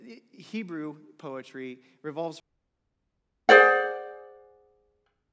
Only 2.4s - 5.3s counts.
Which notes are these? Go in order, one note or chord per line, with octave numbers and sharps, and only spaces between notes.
G#4 C5 D5 F#5